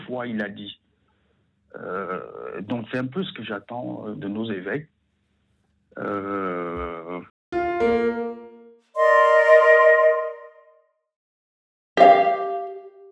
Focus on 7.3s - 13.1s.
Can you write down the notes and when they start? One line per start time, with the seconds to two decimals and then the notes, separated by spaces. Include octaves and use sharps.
7.52 F4
7.80 A#3
8.95 A#4 D5 D#5 C6
11.97 G4 F5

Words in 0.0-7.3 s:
fois, il a dit. Euh, donc c'est un peu ce que j'attends euh, de nos évêques. Euh,